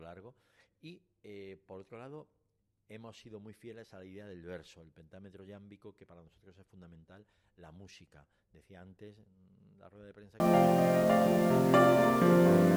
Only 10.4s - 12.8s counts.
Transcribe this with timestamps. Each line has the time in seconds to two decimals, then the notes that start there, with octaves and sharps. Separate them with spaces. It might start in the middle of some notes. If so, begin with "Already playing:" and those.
Already playing: F3 A3 C4 D5 D#5 G5
10.54 C3 D5 F5
10.78 C4 D#5
10.94 D#5
11.02 A3
11.09 D5 F5
11.25 F3
11.50 C3
11.74 F4 D5
11.98 A#3
12.21 F3
12.45 G2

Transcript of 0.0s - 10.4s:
largo. Y eh, por otro lado, hemos sido muy fieles a la idea del verso, el pentámetro yámbico, que para nosotros es fundamental, la música. Decía antes en la rueda de prensa